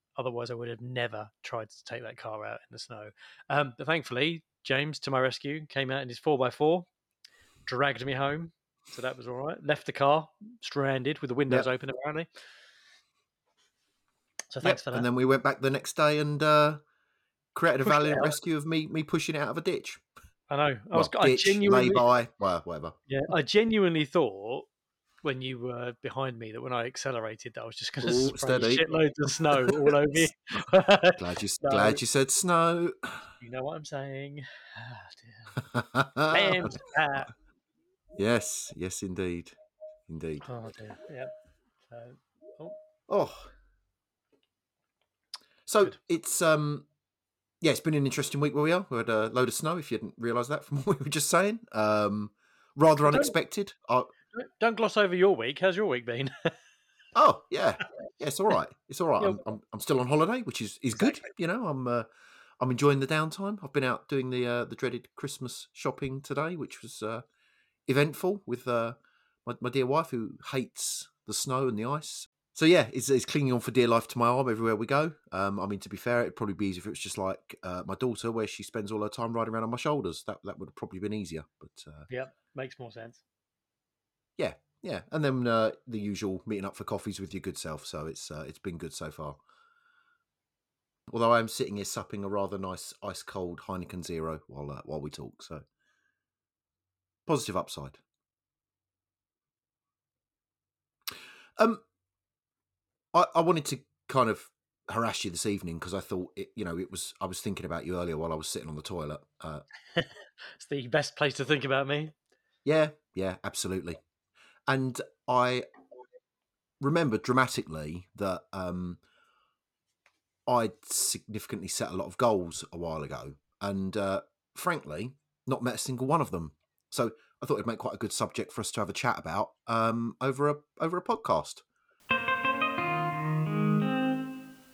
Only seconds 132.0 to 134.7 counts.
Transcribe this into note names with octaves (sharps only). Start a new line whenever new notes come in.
A#3 C5
C5
C#4 C5
D#5
D#3 F4
D#3
G#3
C4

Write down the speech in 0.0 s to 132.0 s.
Otherwise, I would have never tried to take that car out in the snow. Um, but thankfully, James, to my rescue, came out in his 4x4, dragged me home. So that was all right. Left the car stranded with the windows Yep. open, apparently. So thanks Yep, for that. And then we went back the next day and uh, created a Pushed valiant rescue of me me pushing it out of a ditch. I know. I was. Well, I ditch, genuinely. lay-by, well, whatever. Yeah, I genuinely thought when you were behind me that when I accelerated that I was just going to spray shitloads of snow all over you. Glad you glad you said snow. you know what I'm saying? Ah, dear. Yes, yes, indeed, indeed. Oh dear. Yep. So, oh, Oh, so Good. it's um, yeah, it's been an interesting week where we are. We had a load of snow. If you didn't realise that from what we were just saying, um, rather unexpected. Uh, don't- don't gloss over your week. How's your week been? oh yeah, yeah, it's all right. It's all right. I'm, I'm I'm still on holiday, which is is good. You know, I'm uh, I'm enjoying the downtime. I've been out doing the uh, the dreaded Christmas shopping today, which was uh, eventful with uh, my my dear wife who hates the snow and the ice. So yeah, it's, it's clinging on for dear life to my arm everywhere we go. Um, I mean, to be fair, it'd probably be easier if it was just like uh, my daughter, where she spends all her time riding around on my shoulders. That that would have probably been easier. But uh, yep, makes more sense. yeah, yeah, and then uh, the usual meeting up for coffees with your good self. So it's uh, it's been good so far. Although I am sitting here supping a rather nice ice cold Heineken Zero while uh, while we talk. So positive upside. Um, I, I wanted to kind of harass you this evening because I thought it, you know, it was I was thinking about you earlier while I was sitting on the toilet. Uh, It's the best place to think about me. Yeah, yeah, absolutely. And I remember dramatically that um, I'd significantly set a lot of goals a while ago, and uh, frankly, not met a single one of them. So I thought it'd make quite a good subject for us to have a chat about um, over a over a podcast.